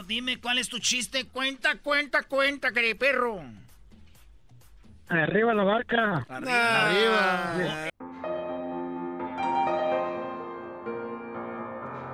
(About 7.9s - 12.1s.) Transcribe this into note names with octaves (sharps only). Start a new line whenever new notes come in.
F2
F3 D#5
D#5
C4 G5
F3
F3
F2
G5
F2 A#5
G5
F3 D#5
D#5
A#1 C5
A#2
A#3
A#1
A#2 A#4
A#3
A#1
A#1
F1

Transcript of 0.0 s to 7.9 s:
Dime cuál es tu chiste. Cuenta, cuenta, cuenta, querido perro. Arriba la barca. Arriba.